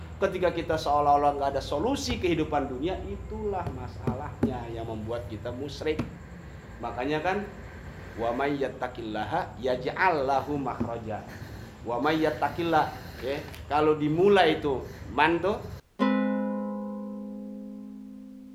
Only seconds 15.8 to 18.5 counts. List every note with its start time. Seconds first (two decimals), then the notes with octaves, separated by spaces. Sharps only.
15.99 G#3 C4 B4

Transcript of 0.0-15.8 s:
Ketika kita seolah-olah nggak ada solusi kehidupan dunia itulah masalahnya yang membuat kita musyrik. Makanya kan wa may yattaqillaha yaj'al lahu makhraja. Wa may yattaqillah ya. Kalau dimulai itu man tuh